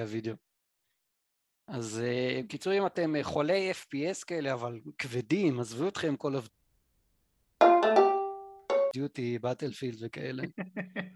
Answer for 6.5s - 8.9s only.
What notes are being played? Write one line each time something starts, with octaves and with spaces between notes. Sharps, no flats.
F4
A3
G4
C#5